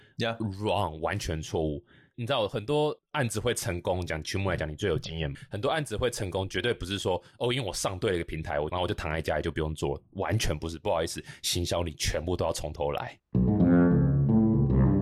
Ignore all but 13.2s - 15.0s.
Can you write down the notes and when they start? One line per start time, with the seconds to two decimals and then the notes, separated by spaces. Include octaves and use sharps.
13.35 B1
13.48 G#2
13.60 F2
13.91 C#2
14.29 A2
14.53 C#2
14.70 C2
14.86 G2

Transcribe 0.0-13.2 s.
Wrong，完全错误。你知道很多案子会成功，讲曲目来讲，你最有经验。很多案子会成功，绝对不是说哦，因为我上对了一个平台，我然后我就躺在家里就不用做，完全不是。不好意思，行销你全部都要从头来。